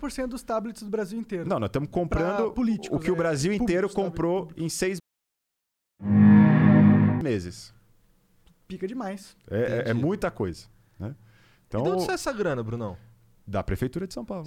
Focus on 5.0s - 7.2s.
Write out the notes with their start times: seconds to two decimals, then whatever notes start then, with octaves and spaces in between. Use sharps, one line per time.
6.06 G#2 B2 D#3 G#3